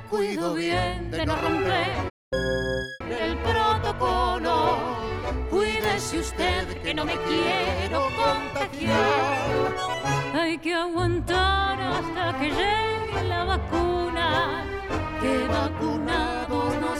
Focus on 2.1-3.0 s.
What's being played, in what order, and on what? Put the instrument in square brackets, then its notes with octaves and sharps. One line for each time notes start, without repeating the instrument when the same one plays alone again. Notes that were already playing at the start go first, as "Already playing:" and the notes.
[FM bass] A#1 [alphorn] C3 [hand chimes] C5 [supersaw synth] G#6